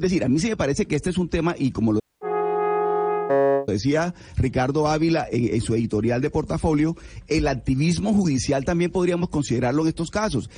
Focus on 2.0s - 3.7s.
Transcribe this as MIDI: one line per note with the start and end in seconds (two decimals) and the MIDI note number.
2.22 3.36 53
2.22 3.36 66
2.22 3.36 68
3.29 3.58 49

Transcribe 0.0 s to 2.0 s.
Es decir, a mí sí me parece que este es un tema, y como lo